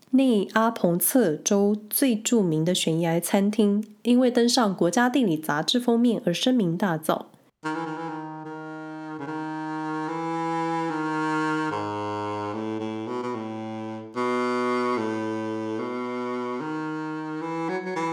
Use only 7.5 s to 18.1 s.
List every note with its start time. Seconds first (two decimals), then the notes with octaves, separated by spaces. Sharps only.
7.64 D#3
7.76 E3
7.86 D#3
7.97 E3
8.09 D#3
8.45 D#3
9.19 C#3
9.27 D#3
10.09 E3
10.90 D#3
11.71 G#2
12.53 A2
12.80 A2
13.07 B2
13.23 B2
13.35 A2
14.16 B2
14.97 A2
15.79 B2
16.60 D#3
17.42 E3
17.69 F#3
17.85 F#3
17.96 E3